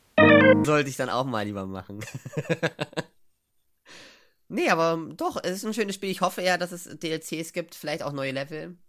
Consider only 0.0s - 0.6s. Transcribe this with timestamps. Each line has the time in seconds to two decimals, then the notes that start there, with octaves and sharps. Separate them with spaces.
0.18 G#2 D#3 A#3 D#5
0.29 D5
0.41 C5